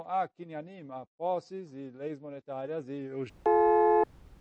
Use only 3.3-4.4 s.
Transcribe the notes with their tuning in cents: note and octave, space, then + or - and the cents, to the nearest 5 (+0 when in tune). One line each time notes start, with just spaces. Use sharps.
F4 +0 A4 -45